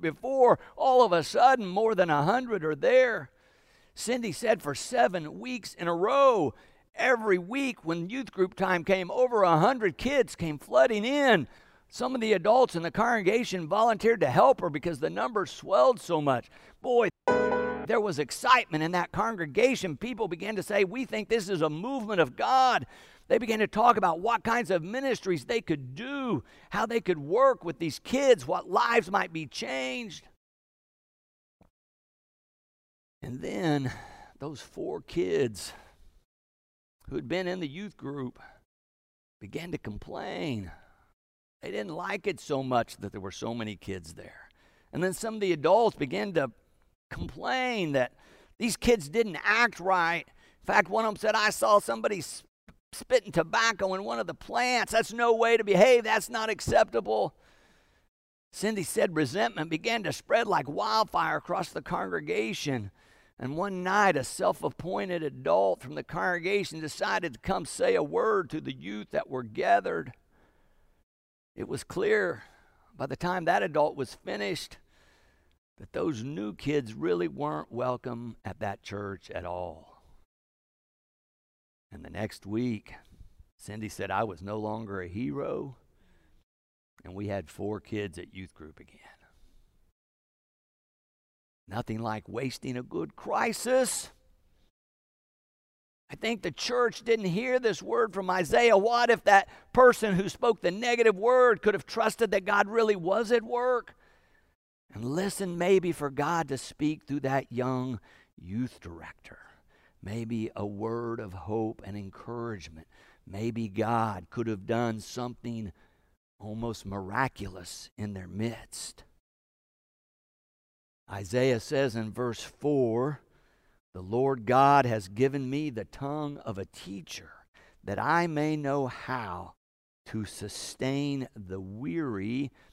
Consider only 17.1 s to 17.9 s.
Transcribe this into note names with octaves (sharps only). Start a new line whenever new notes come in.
D2 D3 G#3 B3 B4
B4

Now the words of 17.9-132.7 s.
there was excitement in that congregation. People began to say, We think this is a movement of God. They began to talk about what kinds of ministries they could do, how they could work with these kids, what lives might be changed. And then those four kids who had been in the youth group began to complain. They didn't like it so much that there were so many kids there. And then some of the adults began to complain that These kids didn't act right. In fact, one of them said, I saw somebody spitting tobacco in one of the plants. That's no way to behave. That's not acceptable. Cindy said resentment began to spread like wildfire across the congregation. And one night, a self appointed adult from the congregation decided to come say a word to the youth that were gathered. It was clear by the time that adult was finished that those new kids really weren't welcome at that church at all. And the next week, Cindy said I was no longer a hero, and we had four kids at youth group again. Nothing like wasting a good crisis. I think the church didn't hear this word from Isaiah. What if that person who spoke the negative word could have trusted that God really was at work? And listen, maybe for God to speak through that young youth director. Maybe a word of hope and encouragement. Maybe God could have done something almost miraculous in their midst. Isaiah says in verse 4 The Lord God has given me the tongue of a teacher, that I may know how to sustain the weary